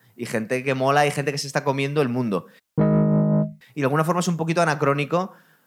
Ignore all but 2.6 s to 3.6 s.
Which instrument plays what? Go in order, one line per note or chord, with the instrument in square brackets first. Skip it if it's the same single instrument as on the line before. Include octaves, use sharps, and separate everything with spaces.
[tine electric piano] D#3 G#3 D#5